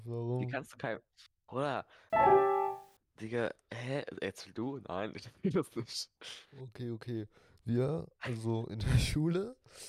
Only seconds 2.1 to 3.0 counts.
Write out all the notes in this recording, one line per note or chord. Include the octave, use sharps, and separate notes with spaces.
G4 C#5 E5 G#5 A5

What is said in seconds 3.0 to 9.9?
Digga, hä? Erzähl du? Nein, ich will das nicht. Okay, okay. Wir, also in der Schule,